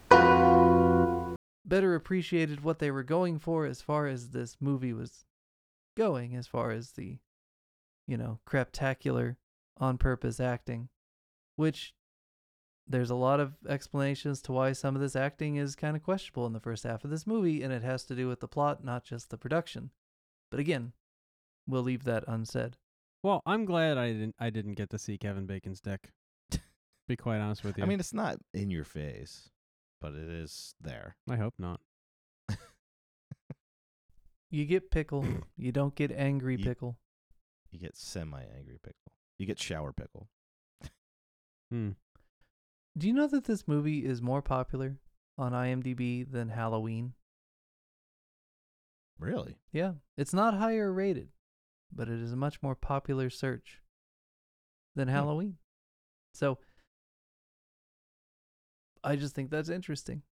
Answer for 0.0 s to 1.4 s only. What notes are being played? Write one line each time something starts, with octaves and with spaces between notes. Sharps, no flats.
F2 F4 F#4 B4